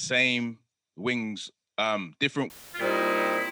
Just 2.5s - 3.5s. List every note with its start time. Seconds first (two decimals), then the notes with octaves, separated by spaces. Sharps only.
2.74 F4
2.79 A#2 G3 C4 D#4 E4